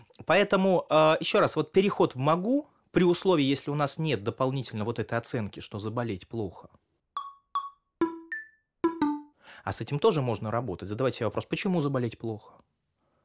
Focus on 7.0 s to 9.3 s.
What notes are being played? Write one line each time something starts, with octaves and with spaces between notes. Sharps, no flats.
C#6
C#6
E4
A6
E4
D4